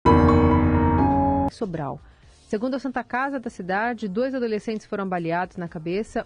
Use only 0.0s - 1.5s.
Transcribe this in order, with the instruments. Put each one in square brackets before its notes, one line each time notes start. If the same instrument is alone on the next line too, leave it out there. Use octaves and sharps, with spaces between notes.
[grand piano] F#1 E2 D#3 A#3 B5
C#6
B5
A#5
F#1 F#2 C#3 G#5